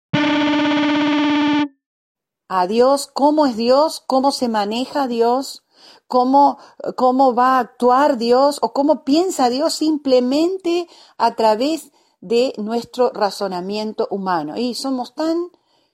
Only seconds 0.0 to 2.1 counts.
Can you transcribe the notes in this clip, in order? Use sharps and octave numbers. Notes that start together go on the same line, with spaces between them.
D4 D#4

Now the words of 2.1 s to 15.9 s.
a Dios, cómo es Dios, cómo se maneja Dios, cómo, cómo va a actuar Dios o cómo piensa Dios simplemente a través de nuestro razonamiento humano. Y somos tan,